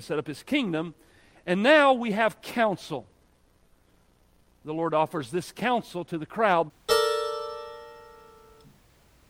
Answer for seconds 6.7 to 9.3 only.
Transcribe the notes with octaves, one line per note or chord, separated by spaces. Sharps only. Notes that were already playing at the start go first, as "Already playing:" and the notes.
A4 A#4 D5 A5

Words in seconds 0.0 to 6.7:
set up his kingdom. And now we have counsel. The Lord offers this counsel to the crowd